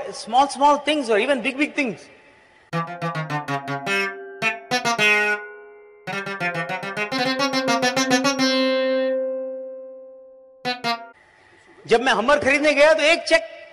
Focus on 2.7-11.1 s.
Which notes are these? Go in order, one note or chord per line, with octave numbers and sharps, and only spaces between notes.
E3
F3
E3
D#3
D3
C#3
C#3
G3
A3
B3
A#3
G#3
F#3
G3
G3
F3
E3
F#3
G3
G#3
C4
B3
C4
C#4
C4
A#3
B3
C4
B3
C#4
C4
B3
A#3